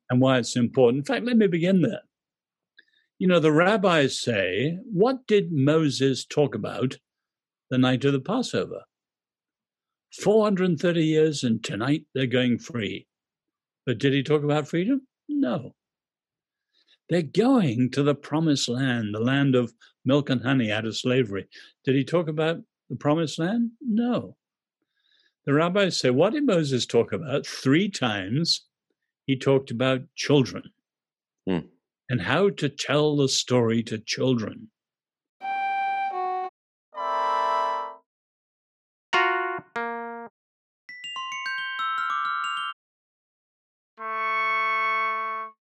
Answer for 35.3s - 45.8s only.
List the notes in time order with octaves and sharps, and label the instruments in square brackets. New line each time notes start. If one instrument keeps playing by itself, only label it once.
[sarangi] G5
F#4
[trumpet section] A3 C4 A#4 D5 E5 B5
[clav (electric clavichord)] F4 F#4 F#5 A#5
A#3
[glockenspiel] B6
F7
C6
C#7
G6
G7
E6
F6
D6
F6
F7
G7
[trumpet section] A3 C#6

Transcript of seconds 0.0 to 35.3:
and why it's important. In fact, let me begin there. You know, the rabbis say, What did Moses talk about the night of the Passover? 430 years, and tonight they're going free. But did he talk about freedom? No. They're going to the promised land, the land of milk and honey out of slavery. Did he talk about the promised land? No. The rabbis say, what did Moses talk about? Three times he talked about children hmm. and how to tell the story to children.